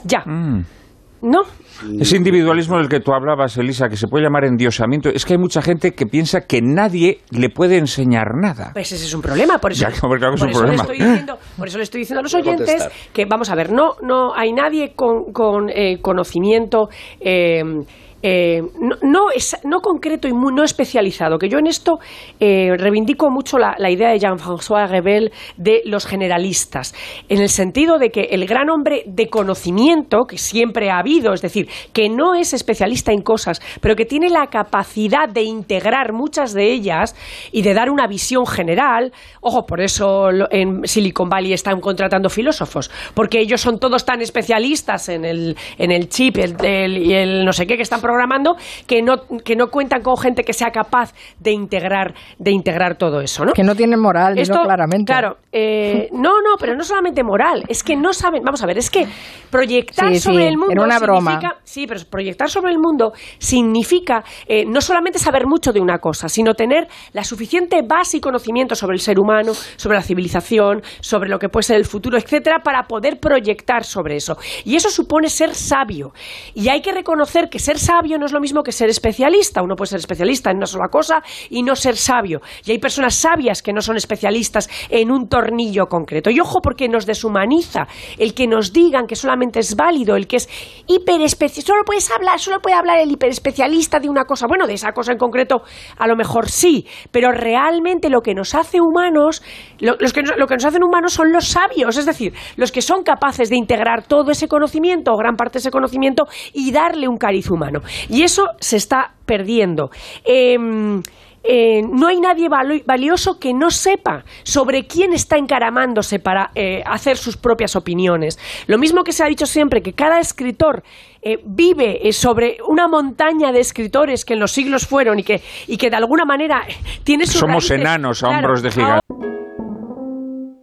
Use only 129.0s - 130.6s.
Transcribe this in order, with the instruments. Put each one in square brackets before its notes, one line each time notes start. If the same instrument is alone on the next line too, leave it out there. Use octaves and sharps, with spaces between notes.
[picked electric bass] B3
[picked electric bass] A#3 [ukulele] E4 G#4 C#5 F#5
[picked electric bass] A3
G#3
A3
A#3
B3
C4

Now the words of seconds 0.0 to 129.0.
ya. Mm. No. Ese individualismo del que tú hablabas, Elisa, que se puede llamar endiosamiento, es que hay mucha gente que piensa que nadie le puede enseñar nada. Pues ese es un problema, por eso, Ya, claro que es por un eso le estoy diciendo, por eso le estoy diciendo a los oyentes que, vamos a ver, no, no hay nadie con, con eh, conocimiento eh, eh, no, es- no concreto y muy, no especializado, que yo en esto eh, reivindico mucho la, idea de Jean-François Rebel de los generalistas, en el sentido de que el gran hombre de conocimiento que siempre ha habido, es decir, que no es especialista en cosas, pero que tiene la capacidad de integrar muchas de ellas y de dar una visión general, ojo, por eso en Silicon Valley están contratando filósofos, porque ellos son todos tan especialistas en el, en el chip el- el- y el no sé qué que están programando que no, que no cuentan con gente que sea capaz de integrar, de integrar todo eso, ¿no? Que no tienen moral, Esto, claramente. Claro, eh, no, no, pero no solamente moral, es que no saben, vamos a ver, es que proyectar Sí, sí, sobre el mundo era una broma. significa- sí, pero proyectar sobre el mundo significa eh, no solamente saber mucho de una cosa, sino tener la suficiente base y conocimiento sobre el ser humano, sobre la civilización, sobre lo que puede ser el futuro, etcétera, para poder proyectar sobre eso. Y eso supone ser sabio. Y hay que reconocer que ser sabio no es lo mismo que ser especialista. Uno puede ser especialista en una sola cosa y no ser sabio. Y hay personas sabias que no son especialistas en un tornillo concreto. Y ojo porque nos deshumaniza el que nos digan que solamente es válido, el que es hiperespecialista. Solo puedes hablar, solo puede hablar el hiperespecialista de una cosa. Bueno, de esa cosa en concreto a lo mejor sí, pero realmente lo que nos hace humanos, lo, los que lo que nos hacen humanos son los sabios, es decir, los que son capaces de integrar todo ese conocimiento o gran parte de ese conocimiento y darle un cariz humano. Y eso se está perdiendo. Em, eh, no hay nadie valioso que no sepa sobre quién está encaramándose para eh, hacer sus propias opiniones. Lo mismo que se ha dicho siempre, que cada escritor eh, vive eh, sobre una montaña de escritores que en los siglos fueron y que, y que de alguna manera tiene sus Somos raíces- enanos a Claro, hombros de A gigantes.